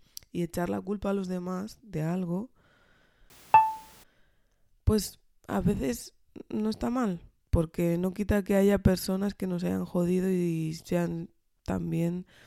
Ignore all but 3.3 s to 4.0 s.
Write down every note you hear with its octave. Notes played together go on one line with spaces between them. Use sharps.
A5